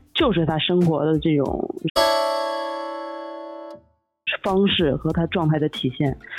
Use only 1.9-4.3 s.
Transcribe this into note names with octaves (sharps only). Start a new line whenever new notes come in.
D4 E4 C#5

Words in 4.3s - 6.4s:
方式和他状态的体现。